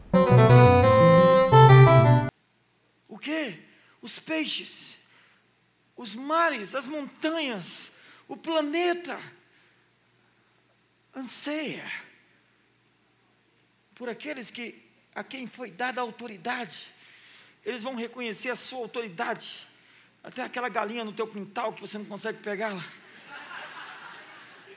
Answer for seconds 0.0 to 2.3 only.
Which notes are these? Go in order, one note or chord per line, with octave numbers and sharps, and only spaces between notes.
F#3 C4
B3
B2
A3
B2 B3
F#2
A2 C4
E3
F#3
C3 A4
C3 G4
C3 E4
A2
B2 D4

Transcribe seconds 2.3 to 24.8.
O que? Os peixes, os mares, as montanhas, o planeta anseia por aqueles que a quem foi dada a autoridade. Eles vão reconhecer a sua autoridade. Até aquela galinha no teu quintal que você não consegue pegá-la.